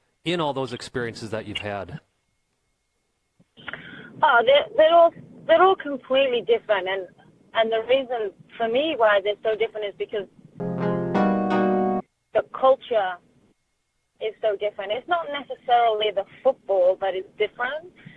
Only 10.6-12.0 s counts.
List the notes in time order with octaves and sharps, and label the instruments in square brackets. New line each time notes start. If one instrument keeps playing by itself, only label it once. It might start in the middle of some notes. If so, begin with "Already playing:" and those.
Already playing: [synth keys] C3 F3 G#3
C3 F3 G#3
B2 G3 A#3 D#4 F#4
B2 G3 A#3 D#4 F#4